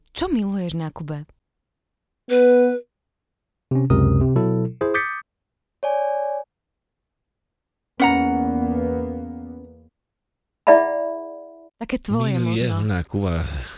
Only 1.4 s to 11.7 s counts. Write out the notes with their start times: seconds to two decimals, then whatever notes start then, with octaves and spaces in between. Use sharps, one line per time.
2.30 B3 B4
3.71 C3 C#4
3.90 C#2 F#2 C3 A#4 D#6
4.21 C3
4.35 B2 F#3 E4 A4
4.81 E4 G#4 C5
4.94 D6 D#6 G6 A6 B6 C#7
5.83 C#5 D5 G#5
8.00 E2 A#3 B3 C#4 F#5 A#5
10.67 E4 G#4 D5 E5 F#5 B5